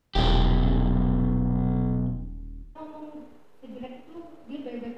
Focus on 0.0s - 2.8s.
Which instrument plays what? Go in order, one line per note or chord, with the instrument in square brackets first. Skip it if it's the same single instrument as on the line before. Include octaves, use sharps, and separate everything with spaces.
[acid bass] D#1 [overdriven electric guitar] B1 G4